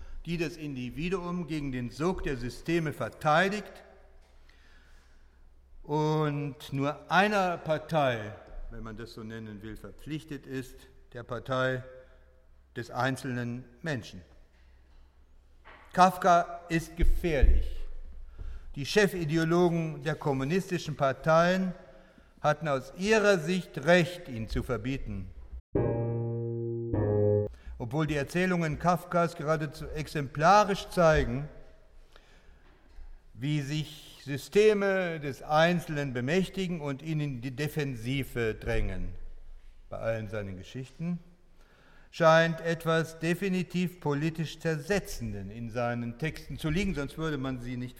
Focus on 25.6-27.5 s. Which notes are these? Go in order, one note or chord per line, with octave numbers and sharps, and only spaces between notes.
A#2
G#2